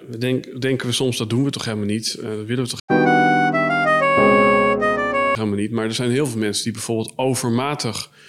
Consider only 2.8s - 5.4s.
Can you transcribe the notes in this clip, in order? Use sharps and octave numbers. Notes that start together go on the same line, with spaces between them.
D#3 G3 B3 D4 F#4 G5
F#5
E5
F5
D#5
C#5
C#2 B2 G#3 C4
D#5
D5
C#5